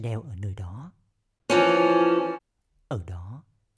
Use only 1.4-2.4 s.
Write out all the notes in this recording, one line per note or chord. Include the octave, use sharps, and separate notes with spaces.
E3 F3 C#4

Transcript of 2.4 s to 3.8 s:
Ở đó,